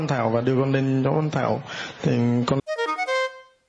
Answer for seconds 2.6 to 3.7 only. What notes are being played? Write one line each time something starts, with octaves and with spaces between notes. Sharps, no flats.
D#5
A#4
D#4
F#5
C5